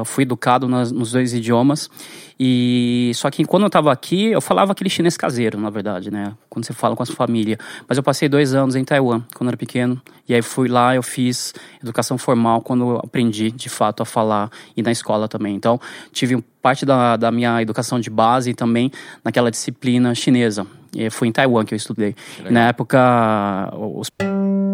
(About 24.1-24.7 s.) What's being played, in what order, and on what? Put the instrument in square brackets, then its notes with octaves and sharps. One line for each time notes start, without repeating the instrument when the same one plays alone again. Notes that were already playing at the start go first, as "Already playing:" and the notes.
[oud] G3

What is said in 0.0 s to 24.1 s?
fui educado nas- nos dois idiomas. E só que quando eu estava aqui, eu falava aquele chinês caseiro, na verdade, né? Quando você fala com a sua família. Mas eu passei dois anos em Taiwan, quando eu era pequeno. E aí fui lá, eu fiz educação formal quando eu aprendi, de fato, a falar e na escola também. Então, tive parte da, da minha educação de base também naquela disciplina chinesa. E foi em Taiwan que eu estudei. Na época, os